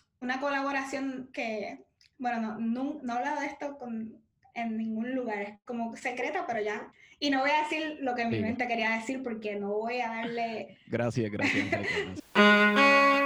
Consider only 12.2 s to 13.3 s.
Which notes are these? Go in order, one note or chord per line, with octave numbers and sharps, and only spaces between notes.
G#3
C#4